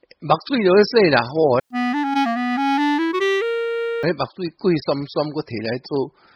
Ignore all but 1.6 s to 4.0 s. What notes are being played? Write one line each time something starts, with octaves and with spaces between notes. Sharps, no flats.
B3
D4
C#4
C#4
A#3
B3
C#4
D4
E4
F#4
G4
A#4